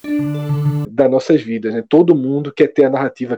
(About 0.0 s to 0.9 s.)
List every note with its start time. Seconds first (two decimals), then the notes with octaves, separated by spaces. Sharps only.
0.04 D4
0.19 D3
0.34 A4
0.49 D3
0.65 D3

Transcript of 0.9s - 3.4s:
das nossas vidas. Né? Todo mundo quer ter a narrativa,